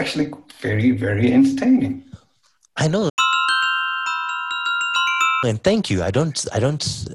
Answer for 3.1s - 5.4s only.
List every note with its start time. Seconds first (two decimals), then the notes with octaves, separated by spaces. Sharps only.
3.18 C6 E6 F6 E7
3.33 F6 F7
3.49 G6 G7
3.62 F6 F7
4.06 B5 E6 G6 E7
4.29 F6 F7
4.51 F6 F7
4.65 F6 F7
4.81 F7
4.94 C6 F6 E7
5.07 D7
5.21 E6 E7